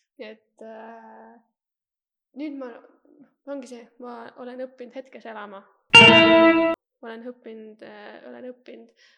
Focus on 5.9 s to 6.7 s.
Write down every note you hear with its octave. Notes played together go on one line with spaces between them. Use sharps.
A#4
A3
E4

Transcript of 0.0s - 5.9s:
et äh, nüüd ma, ongi see, ma olen õppinud hetkes elama,